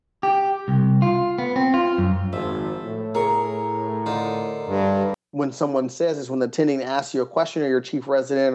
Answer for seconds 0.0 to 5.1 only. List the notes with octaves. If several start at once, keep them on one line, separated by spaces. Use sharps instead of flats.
G4
C2
F4
B3
C4
F4
F#2
G#1 F3 E5 A5
A2
G#4 A#4 C#5 C#6
D3 D#4 F4
G2